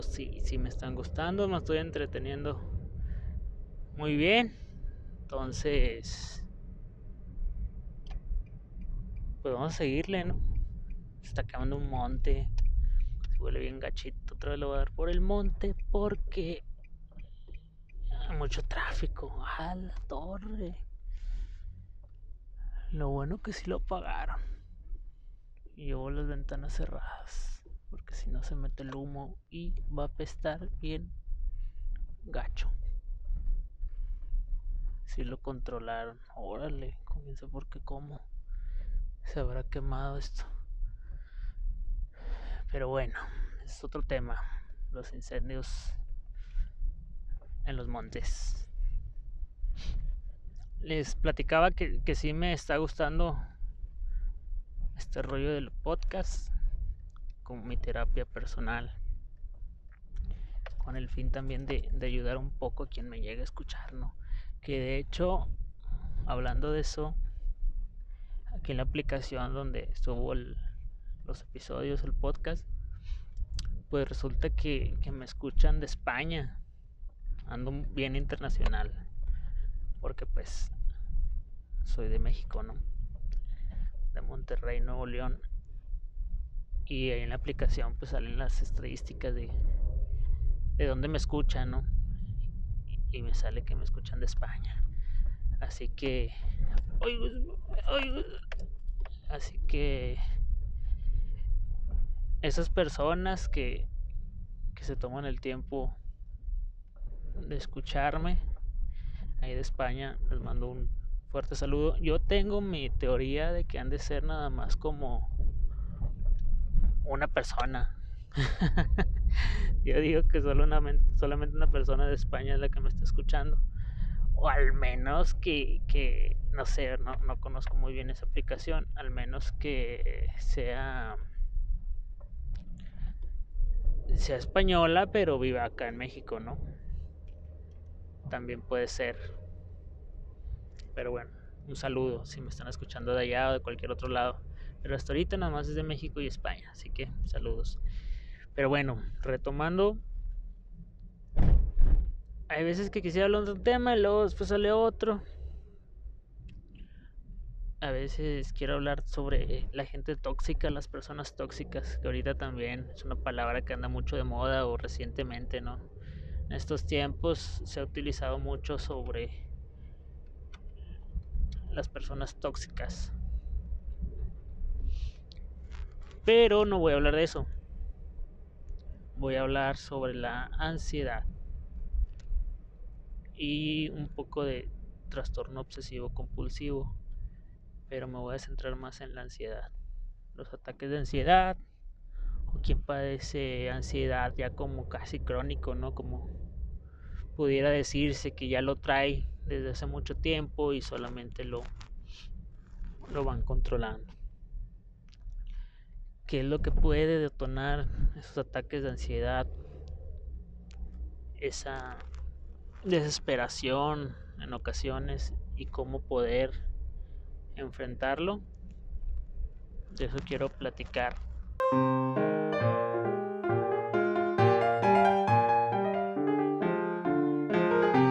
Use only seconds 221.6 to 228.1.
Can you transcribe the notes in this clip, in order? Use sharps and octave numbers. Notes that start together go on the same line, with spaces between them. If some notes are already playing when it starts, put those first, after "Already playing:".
Already playing: C5
C3
D#3 G#3
D5
A#2 C5
F4
G#3 G4
F4
A#2 G4
G4
G#4
G#3 F4
F4
A#2 G4
F5
G3 G#5
F5
G5
A#2 G#5
G#5
G3 G5
D#5
F5
D3 G4
G#4
G4
F3 G#3
D3 F4
F3 G#3
A#4
G#4
C3 G4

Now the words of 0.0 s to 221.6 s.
sí, sí me están gustando, me estoy entreteniendo muy bien. Entonces, pues vamos a seguirle, ¿no? Está quemando un monte huele bien gachito. Otra vez lo voy a dar por el monte porque hay mucho tráfico. A la torre. Lo bueno que sí lo pagaron. Y llevo las ventanas cerradas. Porque si no se mete el humo y va a apestar bien gacho. Si lo controlaron. Órale, comienza porque cómo se habrá quemado esto. Pero bueno, es otro tema. Los incendios en los montes. Les platicaba que, que sí me está gustando este rollo del podcast como mi terapia personal. Con el fin también de, de ayudar un poco a quien me llegue a escuchar, ¿no? Que de hecho, hablando de eso, aquí en la aplicación donde estuvo el, los episodios, el podcast, pues resulta que, me escuchan de España. Ando bien internacional. Porque pues soy de México, ¿no? De Monterrey, Nuevo León. Y ahí en la aplicación pues salen las estadísticas de, de dónde me escuchan, ¿no? Y me sale que me escuchan de España. Así que... Así que esas personas que, que se toman el tiempo de escucharme ahí de España, les mando un fuerte saludo. Yo tengo mi teoría de que han de ser nada más como una persona. Yo digo que solo una, solamente una persona de España es la que me está escuchando. O al menos que, que no sé, no, no conozco muy bien esa aplicación. Al menos que sea sea española, pero vive acá en México, ¿no? También puede ser. Pero bueno, un saludo si me están escuchando de allá o de cualquier otro lado. Pero hasta ahorita nada más es de México y España, así que saludos. Pero bueno, retomando. Hay veces que quisiera hablar de un tema y luego después sale otro a veces quiero hablar sobre la gente tóxica, las personas tóxicas, que ahorita también es una palabra que anda mucho de moda o recientemente, ¿no? En estos tiempos se ha utilizado mucho sobre las personas tóxicas. Pero no voy a hablar de eso. Voy a hablar sobre la ansiedad y un poco de trastorno obsesivo compulsivo pero me voy a centrar más en la ansiedad. Los ataques de ansiedad, o quien padece ansiedad ya como casi crónico, ¿no? Como pudiera decirse que ya lo trae desde hace mucho tiempo y solamente lo, lo van controlando. ¿Qué es lo que puede detonar esos ataques de ansiedad? Esa desesperación en ocasiones y cómo poder enfrentarlo. De eso quiero platicar